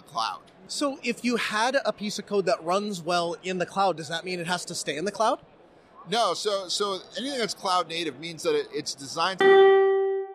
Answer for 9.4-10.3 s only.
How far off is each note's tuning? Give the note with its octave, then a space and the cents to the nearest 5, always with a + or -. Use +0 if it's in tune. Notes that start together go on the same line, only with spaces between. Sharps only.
G4 -15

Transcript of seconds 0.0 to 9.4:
the cloud. So if you had a piece of code that runs well in the cloud, does that mean it has to stay in the cloud? No, so so anything that's cloud native means that it, it's designed